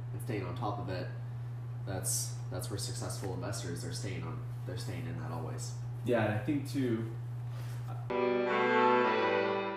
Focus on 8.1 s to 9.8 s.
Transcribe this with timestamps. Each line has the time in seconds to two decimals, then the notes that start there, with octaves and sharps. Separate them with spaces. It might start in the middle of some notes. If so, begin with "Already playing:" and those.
Already playing: B2 G3
8.45 B2 A3 F#4
8.74 A4
9.03 A2 G3 B4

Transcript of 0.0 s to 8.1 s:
and staying on top of it, that's that's where successful investors are staying on. They're staying in that always. Yeah, and I think too, uh,